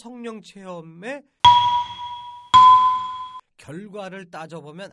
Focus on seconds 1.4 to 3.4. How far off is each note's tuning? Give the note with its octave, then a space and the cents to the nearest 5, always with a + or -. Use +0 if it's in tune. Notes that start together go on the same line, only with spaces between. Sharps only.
B5 -30
B5 +45